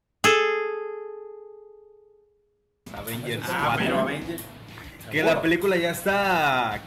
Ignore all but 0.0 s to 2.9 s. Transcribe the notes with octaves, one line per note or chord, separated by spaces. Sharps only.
G#4 A4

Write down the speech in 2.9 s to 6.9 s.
Avengers Ah, 4. pero Avengers. Que la película ya está.